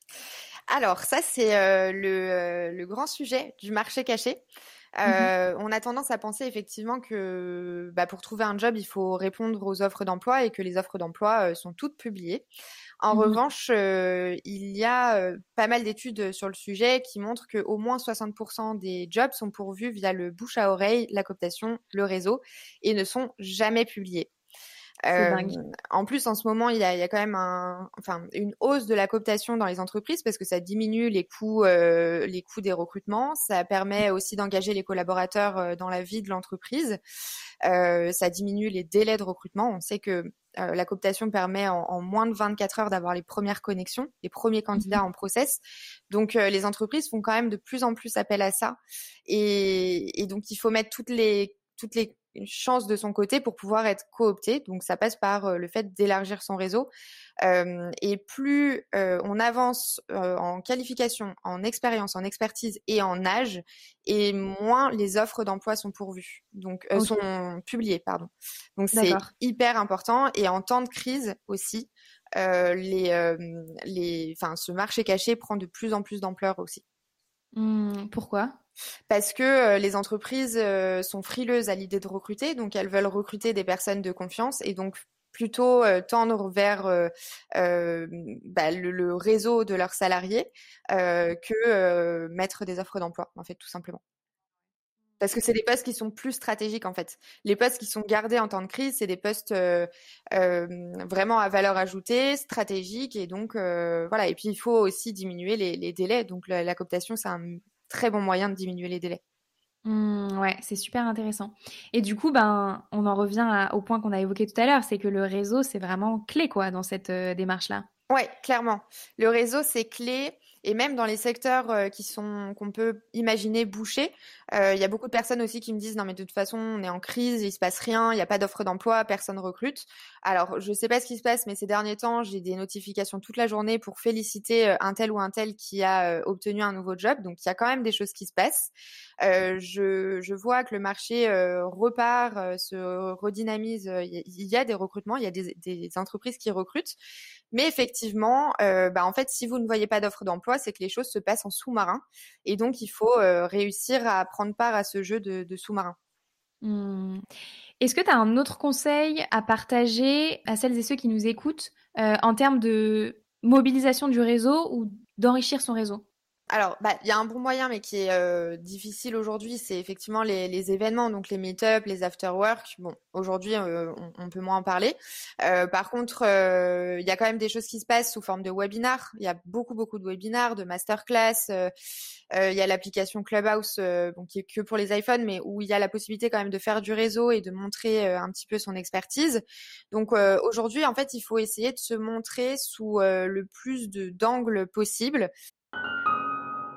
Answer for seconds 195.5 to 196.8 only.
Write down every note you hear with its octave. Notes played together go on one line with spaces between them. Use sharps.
F#6
F6
D#6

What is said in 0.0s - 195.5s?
Alors, ça, c'est euh, le, le, grand sujet du marché caché. Euh, mhm. On a tendance à penser effectivement que bah, pour trouver un job, il faut répondre aux offres d'emploi et que les offres d'emploi sont toutes publiées. En mhm. revanche, euh, il y a euh, pas mal d'études sur le sujet qui montrent que au moins 60% des jobs sont pourvus via le bouche à oreille, la cooptation, le réseau et ne sont jamais publiés. Euh, en plus, en ce moment, il y a, il y a quand même un, enfin, une hausse de la cooptation dans les entreprises parce que ça diminue les coûts, euh, les coûts des recrutements. Ça permet aussi d'engager les collaborateurs dans la vie de l'entreprise. Euh, ça diminue les délais de recrutement. On sait que euh, la cooptation permet en, moins de 24 heures d'avoir les premières connexions, les premiers candidats mhm. en process. Donc euh, les entreprises font quand même de plus en plus appel à ça. Et, et donc il faut mettre toutes les toutes les chances de son côté pour pouvoir être coopté. Donc ça passe par euh, le fait d'élargir son réseau. Euh, et plus euh, on avance euh, en qualification, en expérience, en expertise et en âge, et moins les offres d'emploi sont pourvues, donc sont publiées, pardon. Donc c'est hyper important. Et en temps de crise aussi, les, les, enfin, ce marché caché prend de plus en plus d'ampleur aussi. Mmh, pourquoi? Parce que les entreprises sont frileuses à l'idée de recruter, donc elles veulent recruter des personnes de confiance et donc plutôt euh, tendre vers euh, euh, bah, le, réseau de leurs salariés que mettre des offres d'emploi, en fait, tout simplement. Parce que c'est des postes qui sont plus stratégiques en fait. Les postes qui sont gardés en temps de crise, c'est des postes vraiment à valeur ajoutée, stratégiques et donc voilà. Et puis il faut aussi diminuer les, délais. Donc la, la cooptation, c'est un très bon moyen de diminuer les délais. Mmh, ouais, c'est super intéressant. Et du coup, ben, on en revient au point qu'on a évoqué tout à l'heure, c'est que le réseau, c'est vraiment clé, quoi, dans cette euh, démarche-là. Ouais, clairement. Le réseau, c'est clé. Et même dans les secteurs euh, qui sont qu'on peut imaginer bouchés, euh, il y a beaucoup de personnes aussi qui me disent non mais de toute façon on est en crise, il se passe rien, il n'y a pas d'offre d'emploi, personne recrute. Alors je sais pas ce qui se passe, mais ces derniers temps j'ai des notifications toute la journée pour féliciter un tel ou un tel qui a obtenu un nouveau job. Donc il y a quand même des choses qui se passent. Euh, je, vois que le marché euh, repart, euh, se redynamise. Il y a des recrutements, il y a des, des entreprises qui recrutent. Mais effectivement, bah en fait, si vous ne voyez pas d'offre d'emploi, c'est que les choses se passent en sous-marin. Et donc, il faut réussir à prendre part à ce jeu de, de sous-marin. Hmm. Est-ce que tu as un autre conseil à partager à celles et ceux qui nous écoutent en termes de mobilisation du réseau ou d'enrichir son réseau? Alors, bah, il y a un bon moyen, mais qui est euh, difficile aujourd'hui, c'est effectivement les, événements, donc les meet-up, les after-work. Bon, aujourd'hui, euh, on, peut moins en parler. Euh, par contre, il y a quand même des choses qui se passent sous forme de webinars. Il y a beaucoup, beaucoup de webinars, de masterclass. Il y a l'application Clubhouse, bon, qui est que pour les iPhones, mais où il y a la possibilité quand même de faire du réseau et de montrer un petit peu son expertise. Donc aujourd'hui, en fait, il faut essayer de se montrer sous le plus d'angles possible